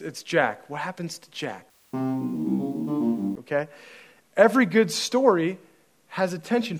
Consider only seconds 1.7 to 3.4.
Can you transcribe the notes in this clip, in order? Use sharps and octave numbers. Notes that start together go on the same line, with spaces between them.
C3
B1
D#2
C2
C#3
D#2
D3
A#2
G2